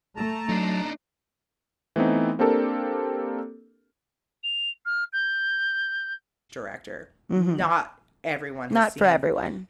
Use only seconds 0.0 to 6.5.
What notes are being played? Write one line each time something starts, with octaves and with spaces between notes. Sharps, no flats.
A3 A5 A#5
F#3 D4 D#4
E3 A3 B3 C4 D#4
A#3 C4 D4 G4 A4 A#4
F7
F6
G6